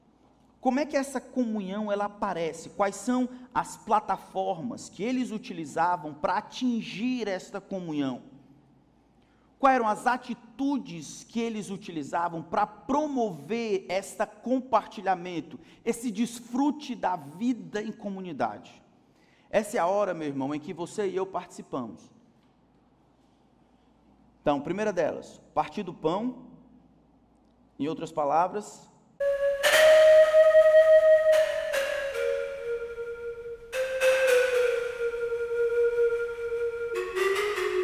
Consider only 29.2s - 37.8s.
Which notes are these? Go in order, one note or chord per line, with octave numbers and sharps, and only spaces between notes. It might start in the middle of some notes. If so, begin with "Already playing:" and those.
Already playing: C#5
D5
D#5
D5
C#5
A#4
C5
C5
B4
A#4
F#4
G4
G#4
F#4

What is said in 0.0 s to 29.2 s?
Como é que essa comunhão ela aparece? Quais são as plataformas que eles utilizavam para atingir esta comunhão? Quais eram as atitudes que eles utilizavam para promover este compartilhamento, esse desfrute da vida em comunidade? Essa é a hora, meu irmão, em que você e eu participamos. Então, primeira delas, partir do pão. Em outras palavras,